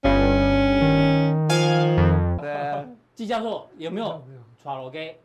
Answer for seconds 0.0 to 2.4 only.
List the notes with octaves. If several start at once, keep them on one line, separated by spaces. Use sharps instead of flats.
G1 G2 C#4
D#3
F3 F5 G#5
F2